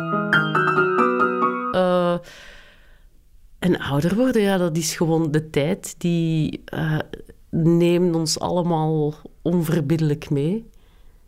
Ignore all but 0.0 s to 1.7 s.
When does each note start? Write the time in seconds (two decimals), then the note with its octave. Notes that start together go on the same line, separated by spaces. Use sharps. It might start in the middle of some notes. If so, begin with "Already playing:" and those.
Already playing: E3 D#6 F6
0.12 G#3
0.33 D#3 F6 G6
0.55 F#3 E6 F#6
0.67 E6
0.76 F#3 D#6 F6
0.98 B3 D6 E6
1.20 F#3 D#6 F6
1.41 B3 C#6 D#6